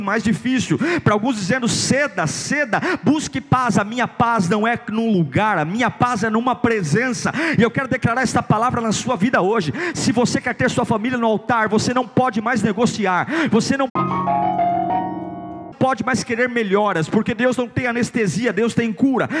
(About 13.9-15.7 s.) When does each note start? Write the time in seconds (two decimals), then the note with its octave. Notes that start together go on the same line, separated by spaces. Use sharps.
13.95 F#2 C#3 C6 D#6
14.11 A#5 C#6
14.27 F5 G#5
14.42 F#5
14.58 F5
14.74 F#5
14.90 F#5 A#5